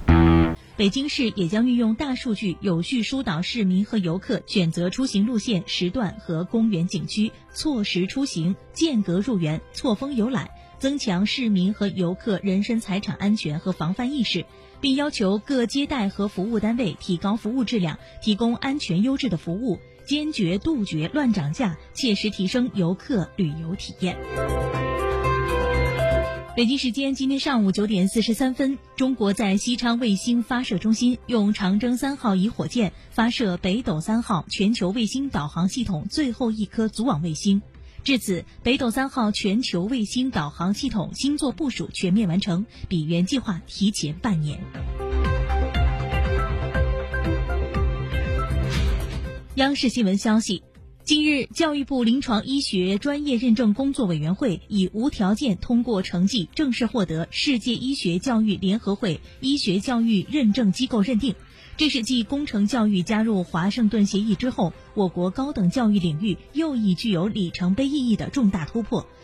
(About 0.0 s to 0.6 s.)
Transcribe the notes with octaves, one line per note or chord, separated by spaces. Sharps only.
E2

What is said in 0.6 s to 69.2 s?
北京市也将运用大数据，有序疏导市民和游客选择出行路线、时段和公园景区，错时出行、间隔入园、错峰游览，增强市民和游客人身财产安全和防范意识，并要求各接待和服务单位提高服务质量，提供安全优质的服务，坚决杜绝乱涨价，切实提升游客旅游体验。北京时间今天上午九点四十三分，中国在西昌卫星发射中心用长征三号乙火箭发射北斗三号全球卫星导航系统最后一颗组网卫星。至此，北斗三号全球卫星导航系统星座部署全面完成，比原计划提前半年。央视新闻消息。近日，教育部临床医学专业认证工作委员会以无条件通过成绩正式获得世界医学教育联合会医学教育认证机构认定。这是继工程教育加入华盛顿协议之后，我国高等教育领域又一具有里程碑意义的重大突破，